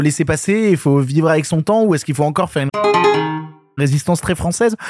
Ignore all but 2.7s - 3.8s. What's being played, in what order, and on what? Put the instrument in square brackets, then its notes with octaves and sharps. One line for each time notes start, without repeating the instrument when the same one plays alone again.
[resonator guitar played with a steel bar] G#3
G#4
F3
G#4
D#3